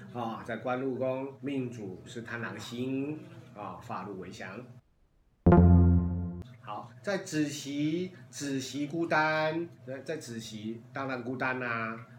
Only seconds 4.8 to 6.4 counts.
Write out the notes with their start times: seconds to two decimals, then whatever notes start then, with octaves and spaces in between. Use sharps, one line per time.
5.47 F2
5.52 F3
5.57 F2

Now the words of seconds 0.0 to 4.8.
啊、哦，在官禄宫，命主是贪狼星啊，化禄为祥。